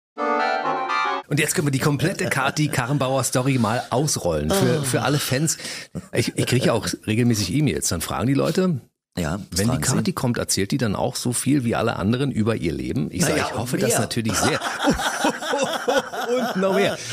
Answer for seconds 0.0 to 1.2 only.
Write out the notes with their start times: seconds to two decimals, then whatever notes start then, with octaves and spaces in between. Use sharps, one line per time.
0.18 A#3 B3 D4 A4
0.39 E5 F#5 G5 A5 F6
0.64 D#3 C4 C#4 F4 F#4
0.76 G5
0.89 A5 B5 C6 D6 D#6 F6
1.05 C#4 F#4 G4 F#5 G#5 C#6